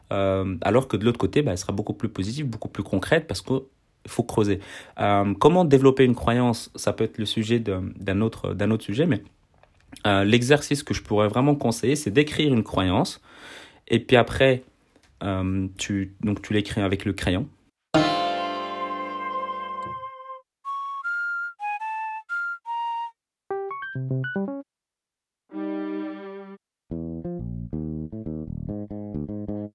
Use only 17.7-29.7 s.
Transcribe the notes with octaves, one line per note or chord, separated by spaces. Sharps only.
G2 D#3 A3 F4 C5 C6
C#6
F6
G#5
A5
F6
A#5
G4
C#6
G6
C3
C3
F#6
G3
C#4
G3 D#4
E2
F3
A#1
D#2
A2
D#2
D#1
G#2
G#2
D2
G#2
G#2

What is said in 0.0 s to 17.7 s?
Euh, alors que de l'autre côté, bah, elle sera beaucoup plus positive, beaucoup plus concrète, parce que il faut creuser. Euh, comment développer une croyance Ça peut être le sujet d'un autre, autre sujet, mais euh, l'exercice que je pourrais vraiment conseiller, c'est d'écrire une croyance. Et puis après, euh, tu, tu l'écris avec le crayon.